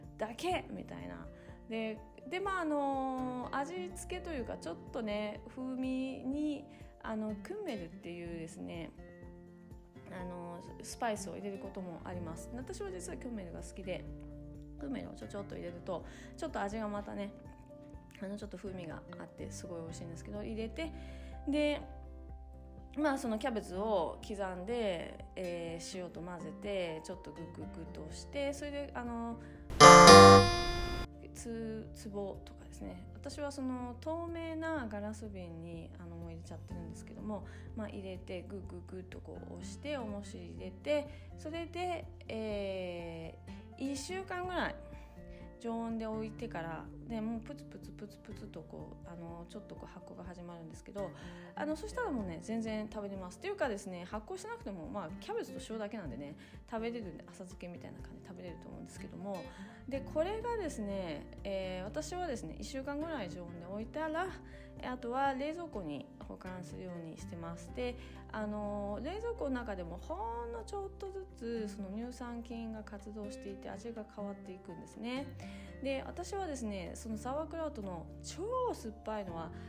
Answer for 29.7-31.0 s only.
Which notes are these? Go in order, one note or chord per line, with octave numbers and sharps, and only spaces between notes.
D3 F3
G2 F4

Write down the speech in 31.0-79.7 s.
つ壺とかですね。私はその透明なガラス瓶にあのもう入れちゃってるんですけども、まあ、入れてグーグーグッとこう押しておもし入れてそれで、えー、1週間ぐらい 常温で置いてからでもうプツプツプツプツとこうあのちょっとこう発酵が始まるんですけどあのそしたらもうね全然食べれます。っていうかですね発酵しなくてもまあキャベツと塩だけなんでね食べれるんで浅漬けみたいな感じで食べれると思うんですけども でこれがですね、えー、私はですね1週間ぐらい常温で置いたら あとは冷蔵庫に保管するようにしてます。であの冷蔵庫の中でもほんのちょっとずつその乳酸菌が活動していて味が変わっていくんですね。で私はですねそのサワークラウトの超酸っぱいのは